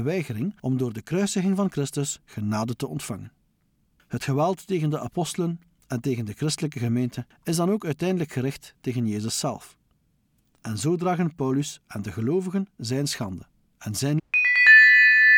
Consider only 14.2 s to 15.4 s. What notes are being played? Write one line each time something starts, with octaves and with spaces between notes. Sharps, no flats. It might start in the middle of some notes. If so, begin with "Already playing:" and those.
D#7
B6
B6
A6